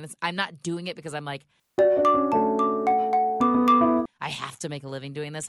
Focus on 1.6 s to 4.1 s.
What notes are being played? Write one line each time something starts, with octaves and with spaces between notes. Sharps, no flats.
F#4 D5
D4
D6
C#4
A3 A5
D6
F#5
F#5
B3 D6
B3
D6
E4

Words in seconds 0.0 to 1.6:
And it's, I'm not doing it because I'm like,